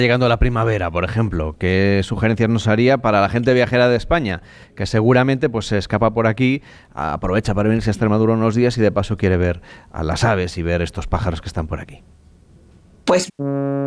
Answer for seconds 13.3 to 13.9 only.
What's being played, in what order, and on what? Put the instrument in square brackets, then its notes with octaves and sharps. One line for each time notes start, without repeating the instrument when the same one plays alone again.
[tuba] C#3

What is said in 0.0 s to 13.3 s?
llegando la primavera, por ejemplo, ¿qué sugerencias nos haría para la gente viajera de España? Que seguramente pues, se escapa por aquí, aprovecha para venirse a Extremadura unos días y de paso quiere ver a las aves y ver estos pájaros que están por aquí. Pues